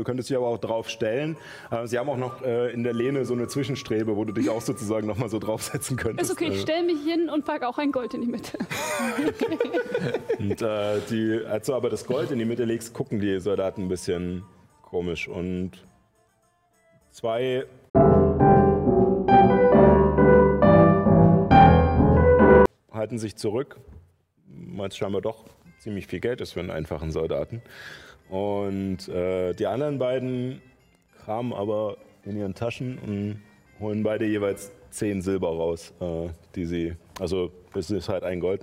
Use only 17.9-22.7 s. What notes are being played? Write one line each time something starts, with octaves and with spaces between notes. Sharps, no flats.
E1 E2 D3 G3 E5
E1 E2 D3 G3 G5
B1 B2 G3
B1 B2 G3 G5
B4
D2 D3 G3 D5
D2 D3 G3 B4
A1 G2 E3 D5
A1 G2 E3
E1 E2 D3 G5
E1 E2 D3
B4
D2 D3 G3 B4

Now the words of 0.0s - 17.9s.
Du könntest dich aber auch drauf stellen. Äh, sie haben auch noch äh, in der Lehne so eine Zwischenstrebe, wo du dich auch sozusagen noch mal so draufsetzen könntest. Ist okay, ich Äh, stelle mich hin und pack auch ein Gold in die Mitte. Und äh, die, als du aber das Gold in die Mitte legst, gucken die Soldaten ein bisschen komisch. Und zwei